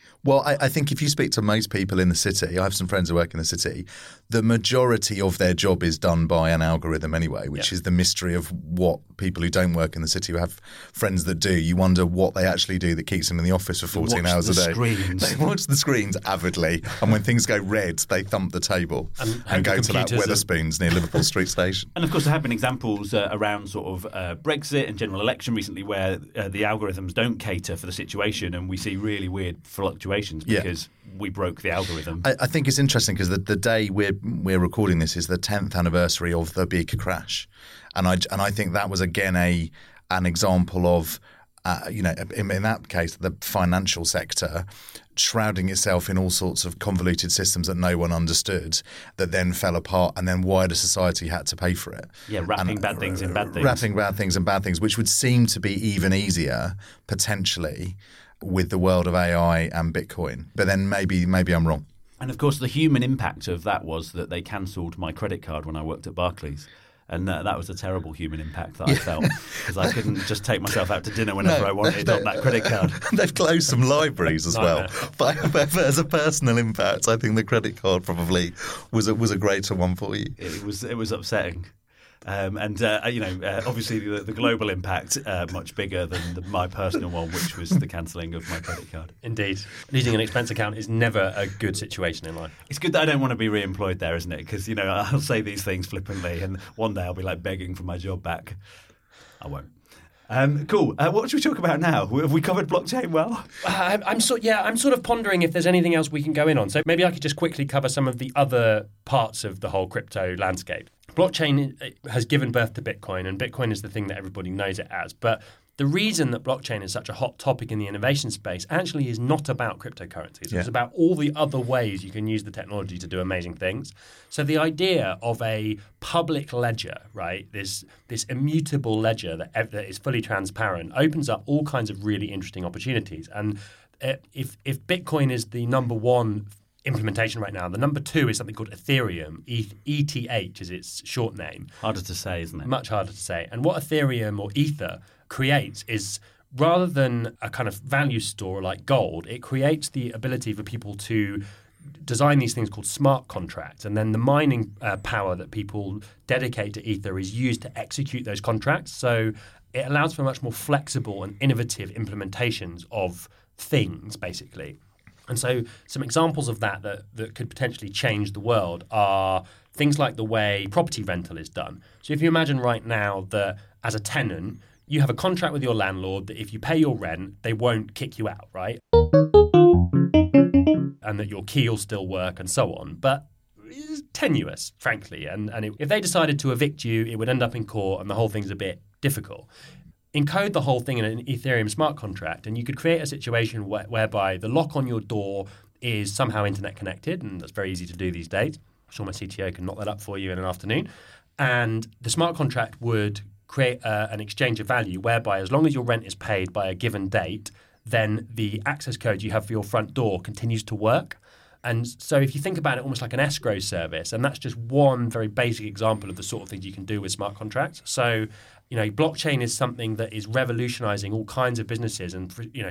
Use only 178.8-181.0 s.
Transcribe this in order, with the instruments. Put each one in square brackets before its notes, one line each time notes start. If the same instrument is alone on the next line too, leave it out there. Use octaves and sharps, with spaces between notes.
[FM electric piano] D#2 A#4
D#3 C#5
D#2 G#4
D#3 F4
F2
C#3 F3
F2 D#4
C#3 C#4
F3
F2 C#4
D#4
C#3 F3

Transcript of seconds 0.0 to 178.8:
Well, I, I think if you speak to most people in the city, I have some friends who work in the city, the majority of their job is done by an algorithm anyway, which Yeah. is the mystery of what people who don't work in the city who have friends that do. You wonder what they actually do that keeps them in the office for 14 watch hours a day. screens. They watch the screens avidly, and when things go red, they thump the table and, hope go the to that Wetherspoons near Liverpool Street Station. And of course, there have been examples uh, around sort of uh, Brexit and general election recently where uh, the algorithms don't cater for the situation, and we see really weird fluctuations Yeah. because we broke the algorithm. I, I think it's interesting because the, the day we're we're recording this is the tenth anniversary of the big crash, and I and I think that was again a an example of. Uh, you know, in, in that case, the financial sector shrouding itself in all sorts of convoluted systems that no one understood, that then fell apart, and then wider society had to pay for it. Yeah, wrapping And, bad things in bad things. Wrapping bad things in bad things, which would seem to be even easier potentially with the world of AI and Bitcoin. But then maybe maybe I'm wrong. And of course, the human impact of that was that they cancelled my credit card when I worked at Barclays. And uh, that was a terrible human impact that I felt because I couldn't just take myself out to dinner whenever No. I wanted on that credit card. They've closed some libraries as well. But, but as a personal impact, I think the credit card probably was a, was a greater one for you. It was it was upsetting. Um, and uh, you know, uh, obviously the, the global impact uh, much bigger than the, my personal one, which was the cancelling of my credit card. Indeed. Losing an expense account is never a good situation in life. It's good that I don't want to be re-employed there, isn't it? Because you know I'll say these things flippantly, and one day I'll be like begging for my job back. I won't. Um, cool. Uh, what should we talk about now? Have we covered blockchain well? Uh, I'm, I'm sort yeah, I'm sort of pondering if there's anything else we can go in on. So maybe I could just quickly cover some of the other parts of the whole crypto landscape. Blockchain has given birth to Bitcoin, and Bitcoin is the thing that everybody knows it as. But the reason that blockchain is such a hot topic in the innovation space actually is not about cryptocurrencies. Yeah. It's about all the other ways you can use the technology to do amazing things. So the idea of a public ledger, right, this this immutable ledger that, that is fully transparent, opens up all kinds of really interesting opportunities. And uh, if if Bitcoin is the number one implementation right now, the number two is something called Ethereum. E- ETH is its short name Harder to say, isn't it? much harder to say. And what Ethereum or Ether creates is rather than a kind of value store like gold, it creates the ability for people to design these things called smart contracts. And then the mining uh, power that people dedicate to Ether is used to execute those contracts. So it allows for much more flexible and innovative implementations of things, basically. And so, some examples of that, that that could potentially change the world are things like the way property rental is done. So, if you imagine right now that as a tenant, you have a contract with your landlord that if you pay your rent, they won't kick you out, right?